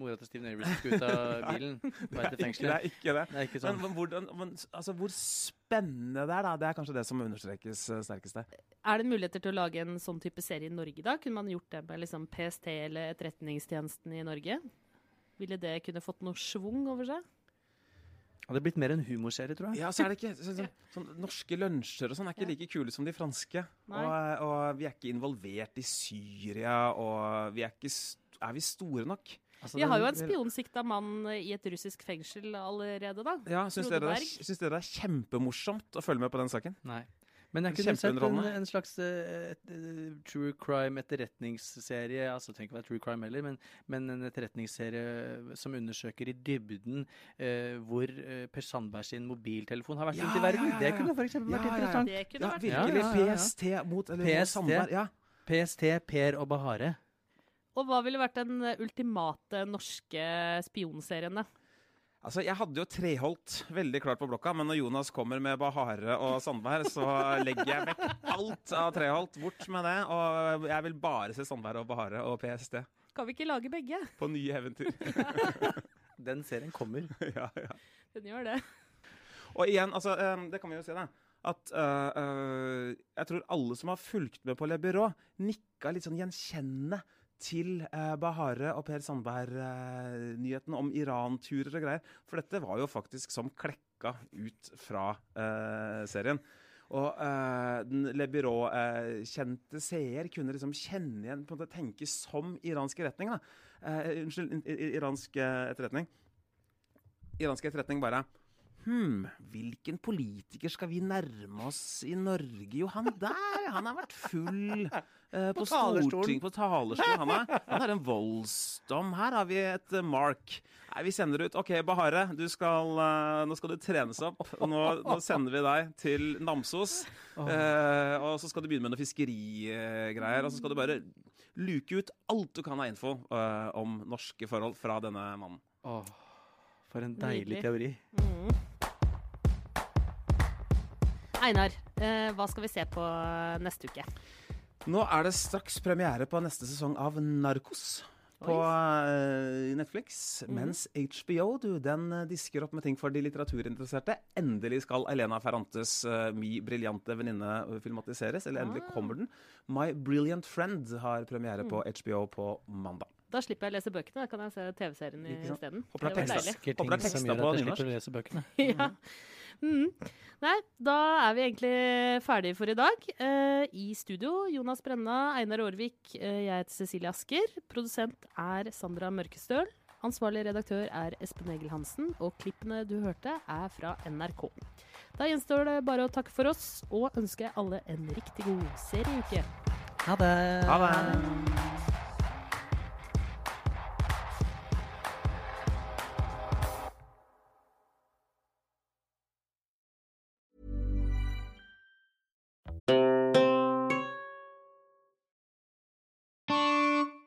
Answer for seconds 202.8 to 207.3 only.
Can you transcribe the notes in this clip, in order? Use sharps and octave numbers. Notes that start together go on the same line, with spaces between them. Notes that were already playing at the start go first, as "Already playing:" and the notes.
C3
C4
C#5
D4 C#6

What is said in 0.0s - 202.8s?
mora til Steve Navy skulle ut av bilen på vei til Det er ikke det. Det er ikke sånn. Men, men hvordan, men, altså, hvor spennende det er, da, det er kanskje det som understrekes eh, sterkest der. Er det muligheter til å lage en sånn type serie i Norge da? Kunne man gjort det med liksom PST eller Etterretningstjenesten i Norge? Ville det kunne fått noe schwung over seg? Hadde blitt mer en humorserie, tror jeg. Ja, så er det ikke så, så, så, Norske lunsjer og sånn er ikke like kule som de franske. Og, og vi er ikke involvert i Syria, og vi er ikke Er vi store nok? Altså, Vi har jo en spionsikta mann i et russisk fengsel allerede, da. Ja, Syns dere, det er- syns dere det er kjempemorsomt å følge med på den saken? Nei. Men jeg kunne sett en, en slags eh, et, eh, true crime etterretningsserie. Altså, det trenger ikke være true crime heller, men, men en etterretningsserie som undersøker i dybden eh, hvor eh, Per Sandberg sin mobiltelefon har vært Ja, rundt i verden. ja, ja, Det kunne f.eks. vært Ja, ja, ja. interessant. Det kunne Ja, vært virkelig. Ja, ja, ja, ja. PST mot eller PST. Sandberg. Ja. PST, Per og Bahare. Og hva ville vært den eh, ultimate norske spionserien, da? Altså, Jeg hadde jo Treholt veldig klart på blokka, men når Jonas kommer med Bahare og Sandberg, så legger jeg vekk alt av Treholt. Bort med det. Og jeg vil bare se Sandberg og Bahare og PST Kan vi ikke lage begge? på nye eventyr. Den serien kommer. ja, ja. Den gjør det. Og igjen, altså, eh, det kan vi jo se, da. At uh, uh, jeg tror alle som har fulgt med på Le Byrå, nikka litt sånn gjenkjennende til eh, Bahare og Per Sandberg-nyheten om Iran-turer og greier. For dette var jo faktisk som klekka ut fra eh, serien. Og eh, den Le Byrå-kjente seer kunne liksom kjenne igjen, på en måte tenke som iransk etterretning. da. Eh, unnskyld, iransk eh, etterretning. Iransk etterretning bare Hm, hvilken politiker skal vi nærme oss i Norge? Jo, han der, han har vært full eh, på, på storting, på talerstolen. Han, er, han har en voldsdom. Her har vi et eh, mark. Nei, vi sender ut OK, Bahare, du skal, eh, nå skal du trenes opp. Nå, nå sender vi deg til Namsos. Eh, og så skal du begynne med noen fiskerigreier. Og så skal du bare luke ut alt du kan av info eh, om norske forhold fra denne mannen. Åh, for en deilig Nydelig. teori. Einar, eh, hva skal vi se på neste uke? Nå er det straks premiere på neste sesong av Narkos. På eh, Netflix. Mens HBO du, den eh, disker opp med ting for de litteraturinteresserte. Endelig skal Elena Ferrantes uh, Mi briljante venninne eh, filmatiseres. Eller endelig kommer den. My Brilliant Friend har premiere på HBO på mandag. Da slipper jeg å lese bøkene, da kan jeg se TV-serien isteden. Håper det er Det var tekst. Håper det er ting som tekster gjør på at jeg nynorsk. slipper å lese bøkene. Ja. Mm. Nei, da er vi egentlig ferdige for i dag. Uh, I studio Jonas Brenna, Einar Aarvik, uh, jeg heter Cecilie Asker. Produsent er Sandra Mørkestøl. Ansvarlig redaktør er Espen Egil Hansen, og klippene du hørte er fra NRK. Da gjenstår det bare å takke for oss, og ønske alle en riktig god serieuke. Ha det! Ha det!